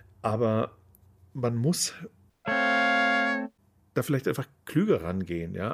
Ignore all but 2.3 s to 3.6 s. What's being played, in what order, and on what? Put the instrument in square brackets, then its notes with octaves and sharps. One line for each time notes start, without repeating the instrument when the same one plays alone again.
[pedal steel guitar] A3 C4 [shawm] C#5 [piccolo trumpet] F5